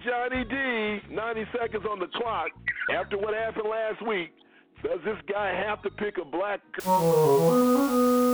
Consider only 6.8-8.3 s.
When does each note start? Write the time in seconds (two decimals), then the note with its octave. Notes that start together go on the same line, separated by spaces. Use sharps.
6.86 F#3
6.99 E3
7.11 D#3
7.24 C#3
7.37 E3
7.49 B3
7.62 B3
7.75 C#4
7.87 B3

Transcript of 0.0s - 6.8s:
Johnny D. 90 seconds on the clock. After what happened last week, does this guy have to pick a black